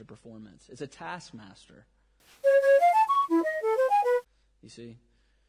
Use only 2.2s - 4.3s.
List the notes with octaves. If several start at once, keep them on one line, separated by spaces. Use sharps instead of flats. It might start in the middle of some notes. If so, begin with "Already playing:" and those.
C#5
C#5
F5
A5
C#6
E4
D#5
A4
C5
G#5
B4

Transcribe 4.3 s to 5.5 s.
you see.